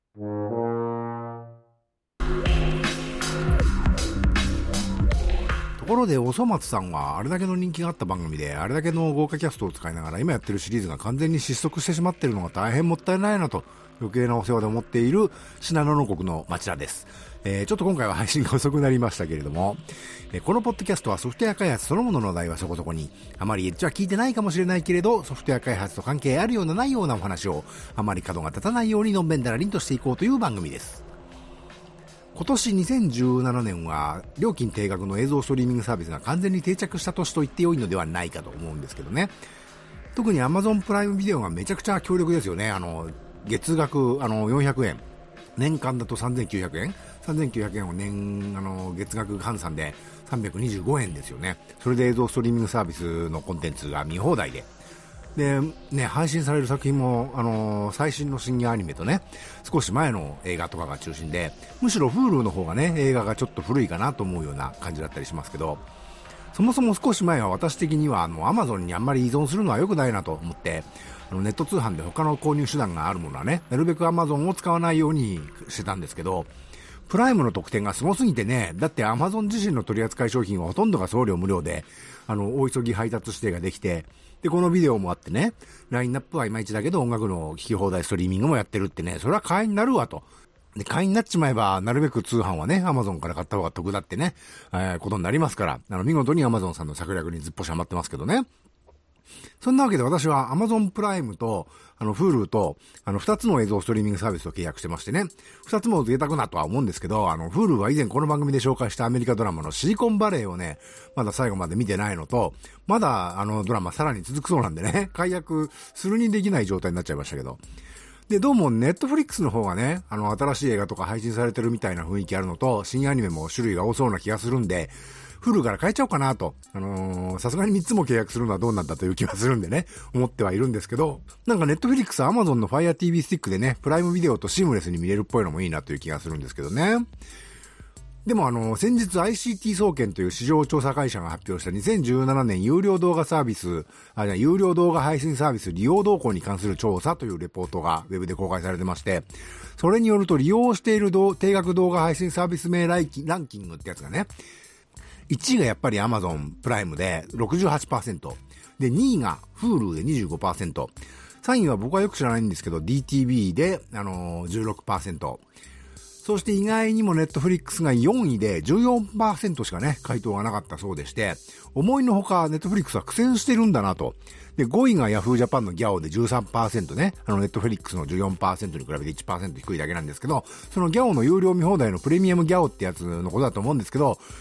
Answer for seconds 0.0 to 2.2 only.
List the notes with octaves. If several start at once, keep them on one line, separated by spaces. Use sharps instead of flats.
G#2
A#2